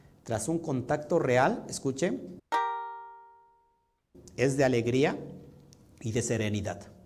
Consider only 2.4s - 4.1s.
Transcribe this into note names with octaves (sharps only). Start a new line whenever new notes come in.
G4 A#4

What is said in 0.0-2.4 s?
tras un contacto real, escuche,